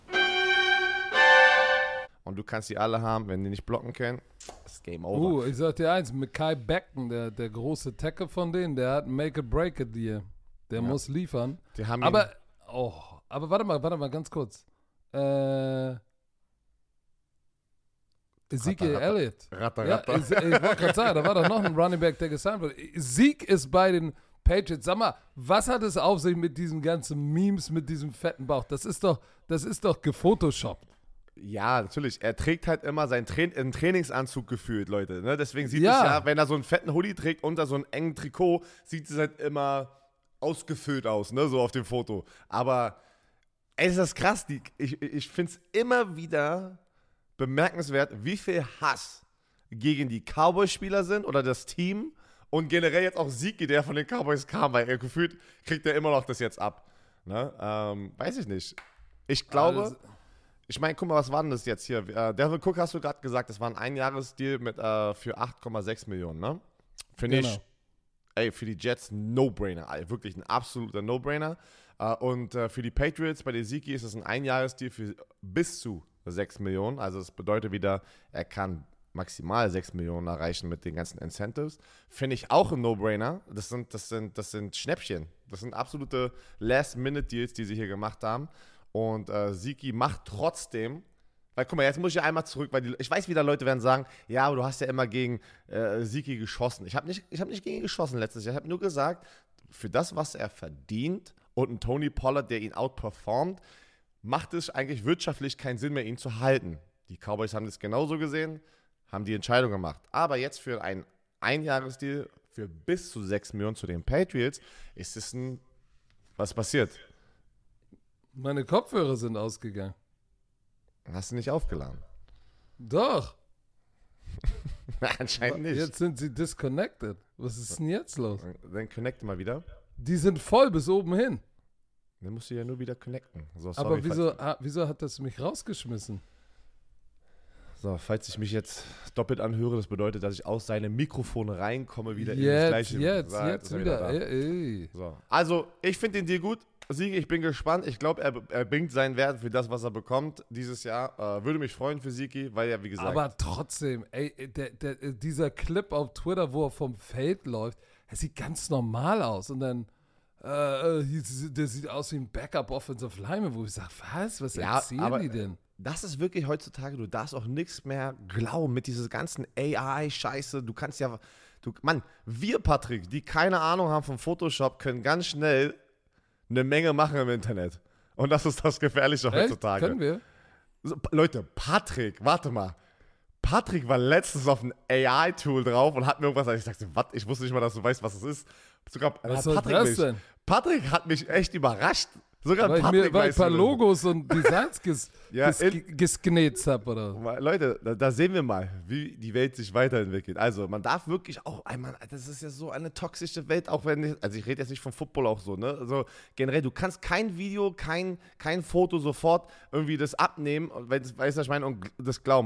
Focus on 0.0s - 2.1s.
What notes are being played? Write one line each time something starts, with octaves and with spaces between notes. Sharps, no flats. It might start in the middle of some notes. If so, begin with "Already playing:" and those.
F#4 G5
C5 D5 F#5 G5 A5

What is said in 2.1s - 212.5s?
Und du kannst die alle haben, wenn die nicht blocken können, ist Game Over. Uh, ich sag dir eins, Mackay Beckton, der, der große Tackle von denen, der hat Make it break it dir. Der muss liefern. Die haben aber, oh, aber warte mal, warte mal, ganz kurz. Äh, Ezekiel Ratter, ratter. Elliott. Ratter, ja. Ich, ich wollte gerade sagen, da war doch noch ein Running Back, der gesigned wurde. Sieg ist bei den Patriots. Sag mal, was hat es auf sich mit diesen ganzen Memes, mit diesem fetten Bauch? Das ist doch, das ist doch gefotoshoppt. Ja, natürlich. Er trägt halt immer seinen Train einen Trainingsanzug gefühlt, Leute. Ne? Deswegen sieht Ja. es ja, wenn er so einen fetten Hoodie trägt unter so einem engen Trikot, sieht es halt immer ausgefüllt aus, ne? so auf dem Foto. Aber ey, ist das krass. Die, ich ich finde es immer wieder bemerkenswert, wie viel Hass gegen die Cowboy-Spieler sind oder das Team Und generell jetzt auch Siegi, der von den Cowboys kam, weil er gefühlt kriegt er immer noch das jetzt ab. Ne? Ähm, weiß ich nicht. Ich glaube, Also- ich meine, guck mal, was war denn das jetzt hier? Äh, Devin Cook hast du gerade gesagt, das war ein Einjahresdeal mit, äh, für 8,6 Millionen, ne? Finde Genau. ich, ey, für die Jets No-Brainer. Wirklich ein absoluter No-Brainer. Äh, und äh, für die Patriots bei Siki ist es ein Einjahresdeal für bis zu 6 Millionen. Also das bedeutet wieder, er kann maximal 6 Millionen erreichen mit den ganzen Incentives. Finde ich auch ein No-Brainer. Das sind, das, sind, das sind Schnäppchen. Das sind absolute Last-Minute-Deals, die sie hier gemacht haben. Und äh, Siki macht trotzdem weil guck mal, jetzt muss ich ja einmal zurück, weil die, ich weiß, wieder Leute werden sagen, ja, aber du hast ja immer gegen äh, Siki geschossen. Ich habe nicht, ich hab nicht gegen ihn geschossen letztes Jahr. Ich habe nur gesagt, für das, was er verdient und ein Tony Pollard, der ihn outperformt, macht es eigentlich wirtschaftlich keinen Sinn mehr, ihn zu halten. Die Cowboys haben das genauso gesehen, haben die Entscheidung gemacht. Aber jetzt für ein Einjahresdeal für bis zu 6 Millionen zu den Patriots ist es ein, was passiert? Meine Kopfhörer sind ausgegangen. Hast du nicht aufgeladen? Doch. Anscheinend nicht. Jetzt sind sie disconnected. Was ist denn jetzt los? Dann connecte mal wieder. Die sind voll bis oben hin. Dann musst du ja nur wieder connecten. So, sorry, Aber wieso, ah, wieso hat das mich rausgeschmissen? So, falls ich mich jetzt doppelt anhöre, das bedeutet, dass ich aus seinem Mikrofon reinkomme, wieder in das Jetzt, gleiche. jetzt, So, jetzt er wieder. da. Ey, ey. So. Also, ich finde den Deal gut. Siege, ich bin gespannt. Ich glaube, er, er bringt seinen Wert für das, was er bekommt dieses Jahr. Äh, würde mich freuen für Siki, weil er, wie gesagt, Aber trotzdem, ey, der, der, dieser Clip auf Twitter, wo er vom Feld läuft, er sieht ganz normal aus. Und dann, äh, äh, der sieht aus wie ein Backup Offensive Lineman, wo ich sage, was, was Ja, erzählen aber- die denn? Das ist wirklich heutzutage, du darfst auch nichts mehr glauben mit dieser ganzen AI-Scheiße. Du kannst ja, du, Mann, wir, Patrick, die keine Ahnung haben vom Photoshop, können ganz schnell eine Menge machen im Internet. Und das ist das Gefährliche Echt? heutzutage. Können wir? So, Leute, Patrick, warte mal. Patrick war letztens auf ein AI-Tool drauf und hat mir irgendwas, ich dachte, was? Ich wusste nicht mal, dass du weißt, was es ist. Sogar Was hat soll Patrick mich, denn? Patrick hat mich echt überrascht. Sogar Weil ich mir weil ein paar Logos und Designs ges, Ja, ges, habe, oder? Leute, da, da sehen wir mal, wie die Welt sich weiterentwickelt. Also, man darf wirklich auch einmal, das ist ja so eine toxische Welt, auch wenn, ich, also ich rede jetzt nicht vom Football auch so, ne? Also generell, du kannst kein Video, kein, kein Foto sofort irgendwie das abnehmen, wenn es weiß, was ich meine, und das glauben.